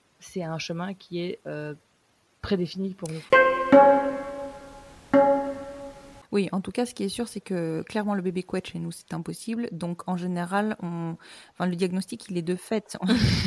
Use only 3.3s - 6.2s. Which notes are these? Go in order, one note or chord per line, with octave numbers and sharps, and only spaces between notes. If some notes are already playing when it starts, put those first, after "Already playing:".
C5
C#4
C#4